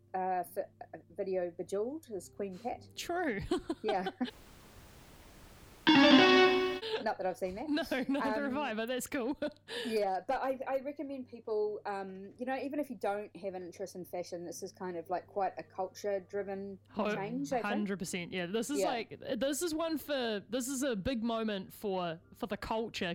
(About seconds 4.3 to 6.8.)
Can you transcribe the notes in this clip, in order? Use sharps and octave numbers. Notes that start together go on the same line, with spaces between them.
D#4
C#4
D5
C4
F#4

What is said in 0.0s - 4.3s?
uh, fi- video Bejeweled as Queen Cat. True. Yeah,